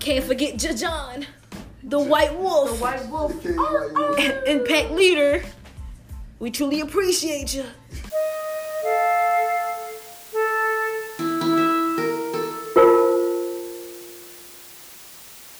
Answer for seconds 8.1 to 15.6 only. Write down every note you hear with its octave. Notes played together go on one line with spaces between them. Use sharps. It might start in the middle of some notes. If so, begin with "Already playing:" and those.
D#5
A4 F5
A4
E4
E4
E5
A#4
A4
F4 A#4 C5 A5